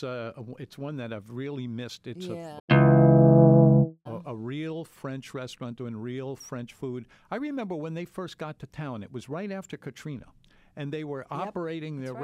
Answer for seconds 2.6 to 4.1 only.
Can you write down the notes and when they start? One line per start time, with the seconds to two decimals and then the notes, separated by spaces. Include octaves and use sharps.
2.71 C#2 E3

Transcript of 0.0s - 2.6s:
Uh, it's one that I've really missed. It's Yeah.